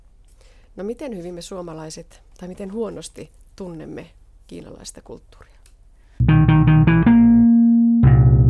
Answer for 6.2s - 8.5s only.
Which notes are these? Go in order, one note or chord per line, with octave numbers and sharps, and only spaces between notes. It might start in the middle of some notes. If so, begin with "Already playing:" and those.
Already playing: B1 A#2
D#3
D#3
D#3
E3
A#3
C2 A#2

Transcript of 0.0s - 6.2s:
No miten hyvin me suomalaiset, tai miten huonosti tunnemme kiinalaista kulttuuria?